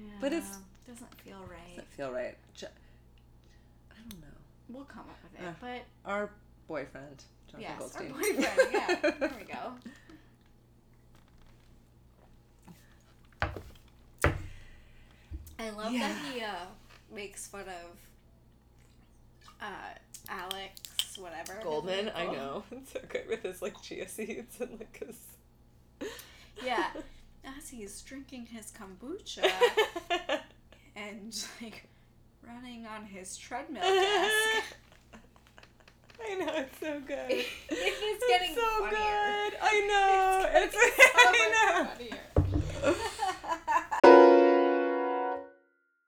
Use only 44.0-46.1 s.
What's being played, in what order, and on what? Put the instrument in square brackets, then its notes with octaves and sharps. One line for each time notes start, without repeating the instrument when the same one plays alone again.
[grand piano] C#4 F4 F#4 A#4 B4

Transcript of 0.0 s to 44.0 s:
But it's- doesn't feel right. Doesn't feel right. Jo- I don't know. We'll come up with it. Uh, but Our boyfriend, Jonathan yes, Goldstein. our boyfriend. Yeah, there we go. I love Yeah. that he uh, makes fun of uh, Alex, whatever. Goldman, I know. It's so good with his like chia seeds and like his. Yeah, as he's drinking his kombucha and like running on his treadmill desk. I know it's so good. It is getting it's so funnier. good. I know. It's, It's I know. so much